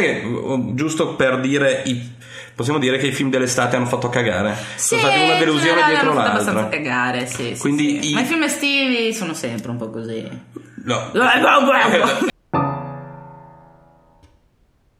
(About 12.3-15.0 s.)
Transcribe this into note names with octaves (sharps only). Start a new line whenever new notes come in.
E2 C#3 A5 D6 D#6